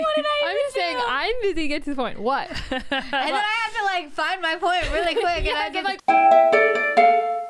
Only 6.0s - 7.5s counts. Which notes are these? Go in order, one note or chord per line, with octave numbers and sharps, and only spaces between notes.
E4 G5
E5
A4 D5
D5
A4 F5